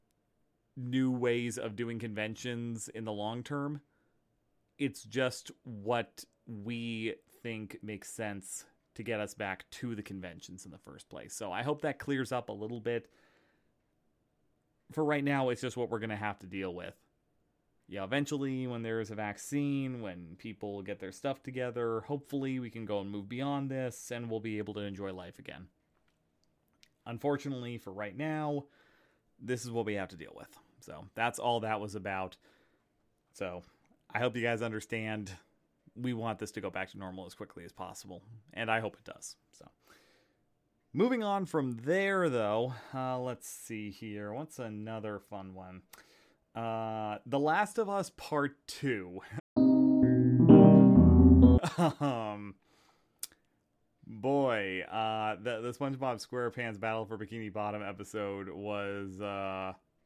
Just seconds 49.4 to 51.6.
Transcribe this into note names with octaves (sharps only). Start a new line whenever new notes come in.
C3 D#4
B2
E3
D#3 G3
C3
E2 B2
C3
B2 B3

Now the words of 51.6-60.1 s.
um, boy, uh, the the SpongeBob SquarePants Battle for Bikini Bottom episode was uh,